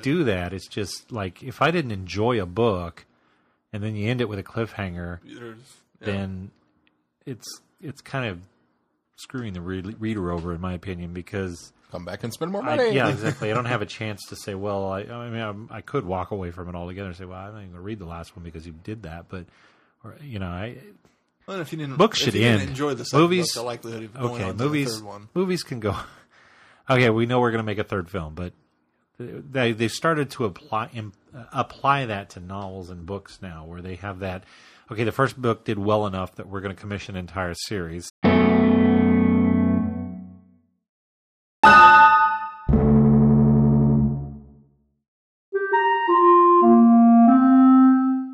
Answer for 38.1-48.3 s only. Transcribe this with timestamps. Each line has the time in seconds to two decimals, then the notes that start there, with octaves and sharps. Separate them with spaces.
38.24 F#2 A3 B3
41.63 A5 D#6 F#6
42.69 C#2 A3
45.55 G4
45.73 A#5
46.08 F4
46.63 A#3
47.27 C4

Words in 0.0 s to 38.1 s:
do that, it's just like if I didn't enjoy a book, and then you end it with a cliffhanger, yeah. then it's it's kind of screwing the re- reader over, in my opinion, because Come back and spend more I, money. yeah, exactly. I don't have a chance to say, well, I, I mean, I'm, I could walk away from it altogether and say, well, I'm not even going to read the last one because you did that. But, or you know, I Well, if you didn't, books if should you didn't end. Enjoy the second Movies- book, the likelihood of going okay, on movies to the third one. movies can go. Okay, we know we're going to make a third film, but they they started to apply im, uh, apply that to novels and books now, where they have that. Okay, the first book did well enough that we're going to commission an entire series,